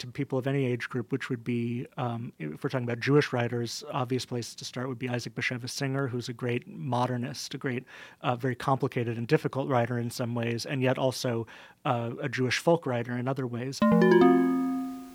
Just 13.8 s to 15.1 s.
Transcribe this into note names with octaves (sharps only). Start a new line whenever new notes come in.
A3
F3
F#4
F4
C4